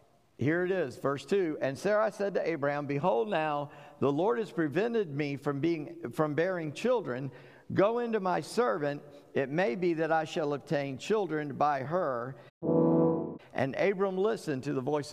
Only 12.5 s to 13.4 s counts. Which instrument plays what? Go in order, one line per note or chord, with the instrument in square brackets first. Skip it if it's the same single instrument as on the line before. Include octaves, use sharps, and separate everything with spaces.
[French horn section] F#2 D3 E3 A3 B3 C#4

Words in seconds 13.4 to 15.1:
And Abram listened to the voice